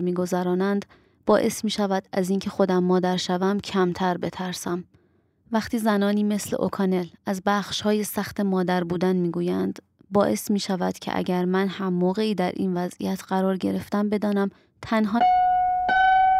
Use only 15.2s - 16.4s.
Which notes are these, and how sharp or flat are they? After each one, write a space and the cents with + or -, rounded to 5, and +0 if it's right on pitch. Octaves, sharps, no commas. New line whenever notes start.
F#5 -20
F#5 +40